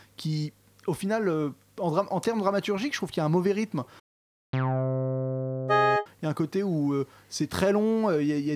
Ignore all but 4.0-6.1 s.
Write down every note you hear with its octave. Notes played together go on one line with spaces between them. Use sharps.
C3
G#4 D#5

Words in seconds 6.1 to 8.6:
Il y a un côté où euh, c'est très long, euh, il y, y a